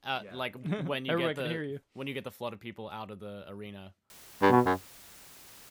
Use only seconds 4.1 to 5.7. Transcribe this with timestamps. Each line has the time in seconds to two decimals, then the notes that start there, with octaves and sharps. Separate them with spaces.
4.42 G2
4.50 B2
4.66 F#2